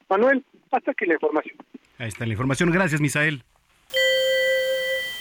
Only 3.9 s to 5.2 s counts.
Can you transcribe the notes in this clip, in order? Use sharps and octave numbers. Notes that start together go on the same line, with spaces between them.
C5 B6 G7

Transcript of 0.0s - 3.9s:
Manuel, hasta aquí la información. Ahí está la información. Gracias, Misael.